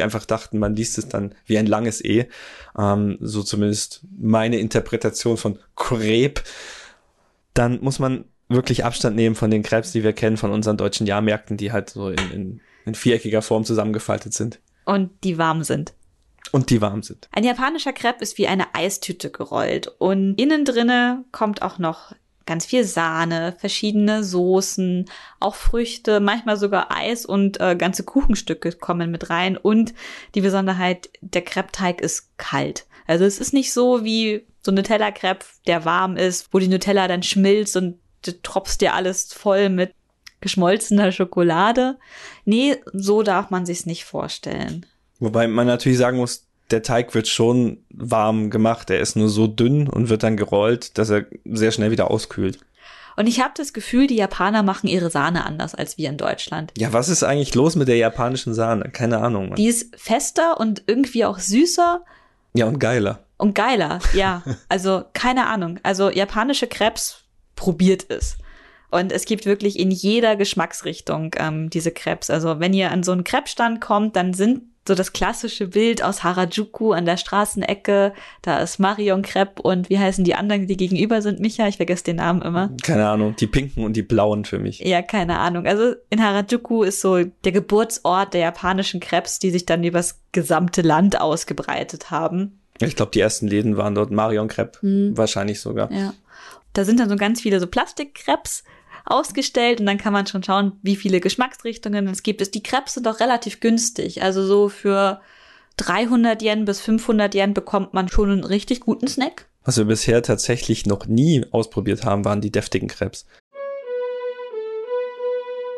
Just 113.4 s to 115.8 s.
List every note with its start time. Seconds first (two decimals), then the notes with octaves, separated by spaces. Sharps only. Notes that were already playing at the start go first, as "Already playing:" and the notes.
113.54 C#5
113.87 B4
114.54 A4
114.87 B4
115.20 B4